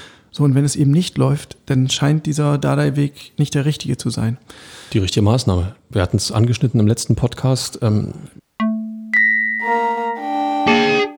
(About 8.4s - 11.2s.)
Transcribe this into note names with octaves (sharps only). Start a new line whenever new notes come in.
A3
A#6 B6
A#3 A#5
D4 G5
A#3 G#4 A5